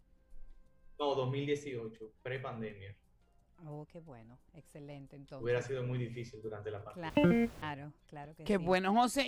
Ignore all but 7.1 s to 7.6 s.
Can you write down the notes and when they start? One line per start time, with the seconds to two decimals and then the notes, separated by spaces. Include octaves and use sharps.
7.17 D4
7.24 F3
7.31 A#3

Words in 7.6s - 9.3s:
Claro, claro que Qué sí. bueno, José.